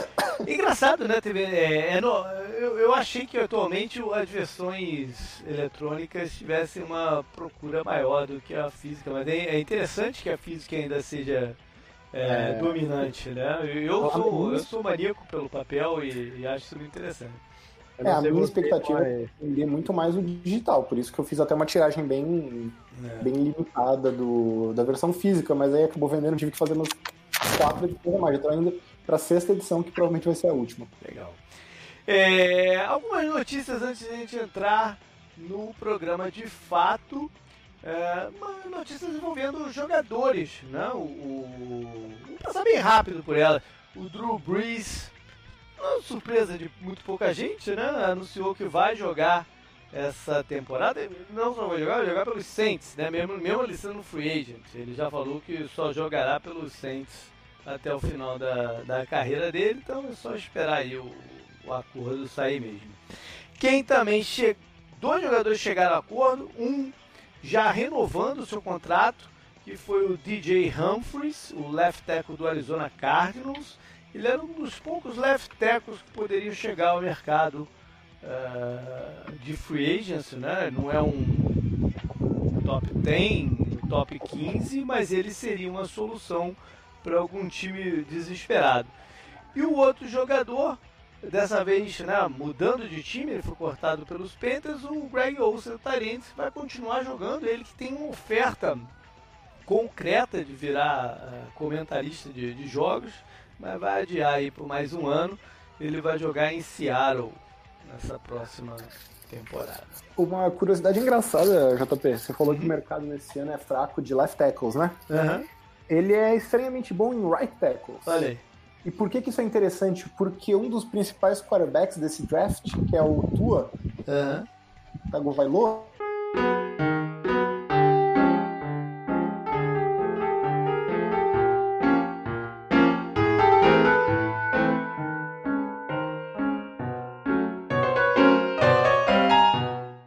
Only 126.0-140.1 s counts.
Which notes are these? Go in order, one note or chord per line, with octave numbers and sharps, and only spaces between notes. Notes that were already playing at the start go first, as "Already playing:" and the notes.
Already playing: G#4
F#3 B3
D#3
F#3 B3
D3 G4
F3 G#3 C#4
D3
F3 G#3 C#4
A4
D3 G#4
G#4
G4
F3 A3 G#4
G#4
G4 A4
D3 G4 A4
G#4 A#4
F3 A3 G#4
G4 A4
A#2 G4
F3 A#3 C#4
A#2
F3 A#3 C#4
A2 G#4
G4 A4
A4
E3 A3 C4 G#4 A#4
A4 B4
A2
E3 A3 C4
D#3
G#3 C#4
D#3 A#4 C5
G#3 C#4
B2
F#3 A3 C#4
B2 C#5
C5
B4 C#5
F#3 A3 C#4 A#4 C5
D#5
B2 C5 D5
C#5 D#5
G3 C4 D#5 F5
G#5 A#5
B2